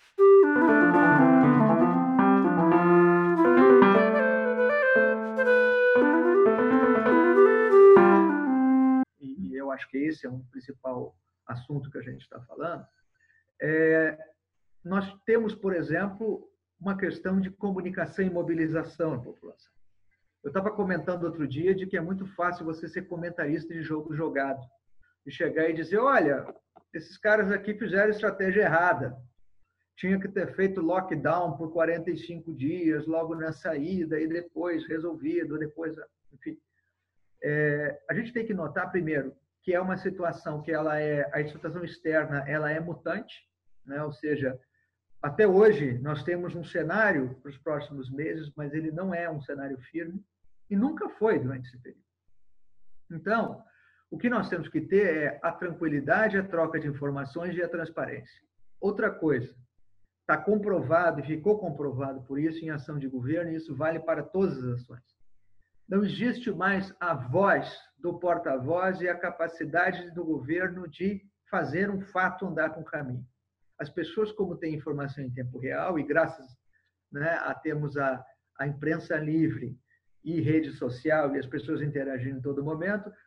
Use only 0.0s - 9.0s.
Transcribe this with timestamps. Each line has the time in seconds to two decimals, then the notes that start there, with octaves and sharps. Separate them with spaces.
0.18 G4
0.43 D4
0.56 B3
0.62 E4
0.68 A3 D4
0.81 F3
0.94 F3 D4
1.02 E3
1.11 D3
1.19 E3 C4
1.43 D3 B3
1.56 D3
1.60 A3
1.69 E3
1.78 F3 B3
1.93 C4
2.19 G3
2.44 F3 D4
2.57 E3 E4
2.71 F3
2.78 F4
3.36 E4
3.45 B3 F4
3.57 C4
3.61 G4
3.70 B3
3.82 G3
3.94 A3 D5
4.13 D5
4.19 C5
4.45 B4
4.57 B4
4.69 D5
4.83 C5
4.95 A3
5.37 C5
5.45 B4
5.95 B3
6.02 D4
6.14 E4
6.23 F4
6.34 G4
6.46 A3 A4
6.58 B3
6.71 C4
6.83 B3
6.95 A3
7.06 B3
7.12 E4
7.24 F4
7.35 G4
7.46 A4
7.71 G4
7.96 G3 F4
8.12 E4
8.29 D4
8.47 C4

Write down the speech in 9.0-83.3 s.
e eu acho que esse é um principal assunto que a gente está falando, é, nós temos, por exemplo, uma questão de comunicação e mobilização na população. Eu estava comentando outro dia de que é muito fácil você ser comentarista de jogo jogado e chegar e dizer: olha, esses caras aqui fizeram estratégia errada. Tinha que ter feito lockdown por 45 dias, logo na saída, e depois resolvido, depois, enfim. É, a gente tem que notar, primeiro, que é uma situação que ela é, a situação externa, ela é mutante, né? ou seja, até hoje, nós temos um cenário para os próximos meses, mas ele não é um cenário firme e nunca foi durante esse período. Então, o que nós temos que ter é a tranquilidade, a troca de informações e a transparência. Outra coisa, está comprovado e ficou comprovado por isso em ação de governo, e isso vale para todas as ações. Não existe mais a voz do porta-voz e a capacidade do governo de fazer um fato andar com o caminho as pessoas, como têm informação em tempo real, e graças né, a termos a, a imprensa livre e rede social, e as pessoas interagindo em todo momento,